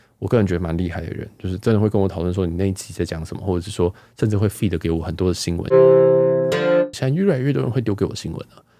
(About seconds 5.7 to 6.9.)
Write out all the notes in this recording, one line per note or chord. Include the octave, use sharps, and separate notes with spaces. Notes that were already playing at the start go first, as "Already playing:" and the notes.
Already playing: C3 E3
D3 F3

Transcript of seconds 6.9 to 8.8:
现在越来越多人会丢给我新闻了，